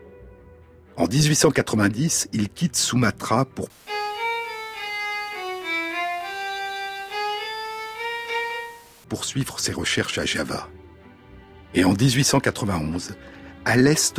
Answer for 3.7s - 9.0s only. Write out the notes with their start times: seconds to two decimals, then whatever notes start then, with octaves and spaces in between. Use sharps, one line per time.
3.88 G#4
4.17 A#4
4.46 A4
4.75 G#4
5.34 F#4
5.63 E4
5.92 F4
6.22 G4
7.09 G#4
7.39 A4
7.97 A#4
8.26 A#4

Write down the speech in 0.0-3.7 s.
En 1890, il quitte Sumatra pour